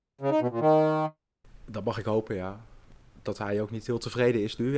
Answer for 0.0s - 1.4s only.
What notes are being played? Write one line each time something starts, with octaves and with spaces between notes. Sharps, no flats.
C#3
D#4
B2
A#2
D#3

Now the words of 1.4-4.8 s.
Dat mag ik hopen, ja. Dat hij ook niet heel tevreden is nu.